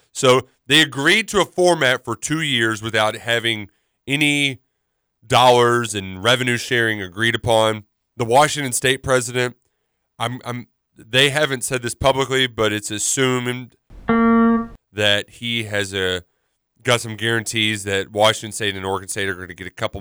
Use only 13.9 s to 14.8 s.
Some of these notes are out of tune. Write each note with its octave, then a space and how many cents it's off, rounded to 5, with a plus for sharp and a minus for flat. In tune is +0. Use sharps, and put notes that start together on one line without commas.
A#3 -25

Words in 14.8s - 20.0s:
that he has a got some guarantees that Washington State and Oregon State are going to get a couple